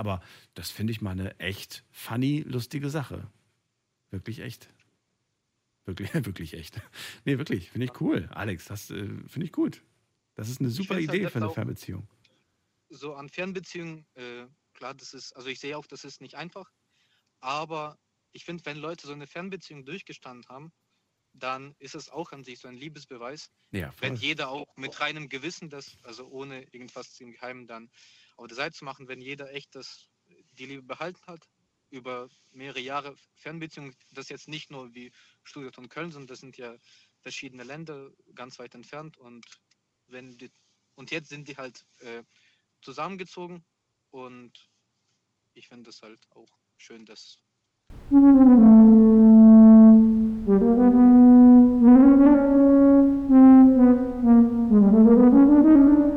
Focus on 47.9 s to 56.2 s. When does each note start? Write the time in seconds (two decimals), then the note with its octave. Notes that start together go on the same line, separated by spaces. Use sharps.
48.11 C#4
48.22 C#4
48.34 C4
48.46 B3
48.57 A3
50.46 G3
50.61 A#3
50.77 B3
50.93 B3
51.80 A#3
51.88 B3
51.95 C4
52.03 C#4
52.18 C#4
52.26 D4
52.34 C#4
53.28 C4
53.75 B3
54.22 A#3
54.69 G#3
54.81 G3
54.93 A3
55.05 A#3
55.16 B3
55.32 C#4
55.48 D4
55.64 D#4
55.75 C#4
55.88 D4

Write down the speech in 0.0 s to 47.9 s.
Aber das finde ich mal eine echt funny, lustige Sache. Wirklich echt. Wirklich, wirklich echt. Nee, wirklich, finde ich cool. Alex, das äh, finde ich gut. Das ist eine super Idee halt für eine Fernbeziehung. So an Fernbeziehungen, äh, klar, das ist, also ich sehe auch, das ist nicht einfach. Aber ich finde, wenn Leute so eine Fernbeziehung durchgestanden haben, dann ist es auch an sich so ein Liebesbeweis. Ja, wenn jeder auch mit reinem Gewissen das, also ohne irgendwas im Geheimen dann auf der Seite zu machen, wenn jeder echt das, die Liebe behalten hat, über mehrere Jahre Fernbeziehung, das jetzt nicht nur wie Stuttgart und Köln sind, das sind ja verschiedene Länder ganz weit entfernt und wenn die, und jetzt sind die halt äh, zusammengezogen und ich finde das halt auch schön, dass